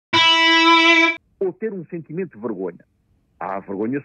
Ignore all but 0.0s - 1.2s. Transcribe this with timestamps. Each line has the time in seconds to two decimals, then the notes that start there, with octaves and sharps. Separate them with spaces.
0.14 E4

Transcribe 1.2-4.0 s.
ou ter um sentimento de vergonha. Há a vergonha